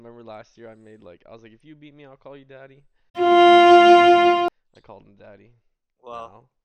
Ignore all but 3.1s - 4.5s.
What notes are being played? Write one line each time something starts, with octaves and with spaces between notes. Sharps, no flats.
F4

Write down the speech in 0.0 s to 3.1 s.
remember last year I made like I was like, if you beat me, I'll call you daddy.